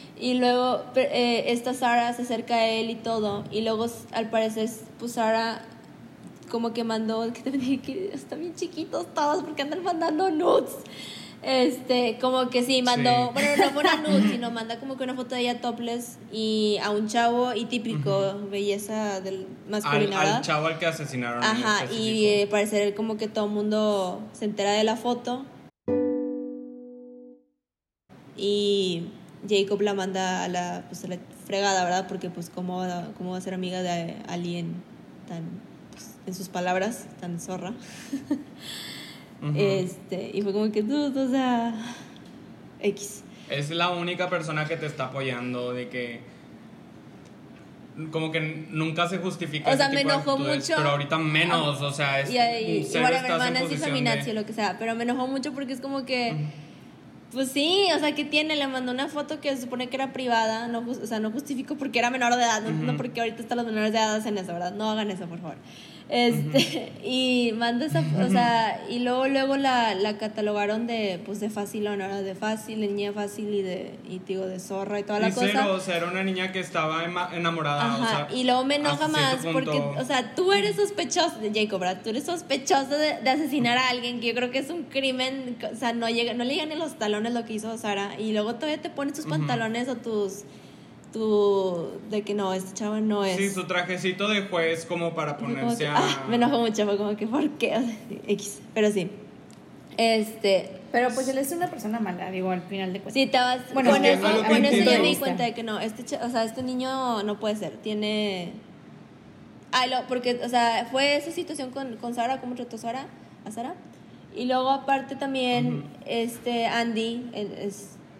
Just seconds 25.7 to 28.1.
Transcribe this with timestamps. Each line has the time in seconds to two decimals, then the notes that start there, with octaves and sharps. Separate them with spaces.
25.88 B3 D4 B4